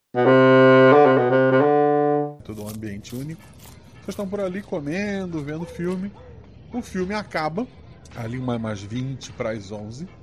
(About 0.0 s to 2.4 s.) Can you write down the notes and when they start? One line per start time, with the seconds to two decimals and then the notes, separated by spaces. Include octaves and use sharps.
0.15 B2
0.25 C3
0.93 D3
1.06 C3
1.17 B2
1.30 C3
1.52 C3
1.61 D3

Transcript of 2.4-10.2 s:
Tudo um ambiente único. Vocês estão por ali comendo, vendo filme. O filme acaba, ali umas 20 para as 11,